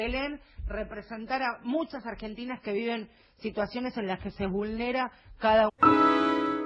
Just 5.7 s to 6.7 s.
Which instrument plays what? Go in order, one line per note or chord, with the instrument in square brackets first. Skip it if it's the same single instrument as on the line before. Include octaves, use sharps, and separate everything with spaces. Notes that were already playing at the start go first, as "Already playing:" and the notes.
[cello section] C#4 E4 B4 [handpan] D#4 G#4 [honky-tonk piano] E6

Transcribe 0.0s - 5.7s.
Belén representar a muchas argentinas que viven situaciones en las que se vulnera cada